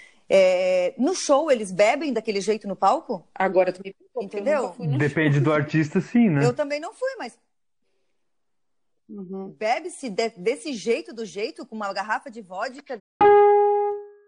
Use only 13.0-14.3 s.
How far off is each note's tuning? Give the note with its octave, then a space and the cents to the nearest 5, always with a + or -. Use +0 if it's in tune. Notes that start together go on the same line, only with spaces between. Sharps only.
G#4 -20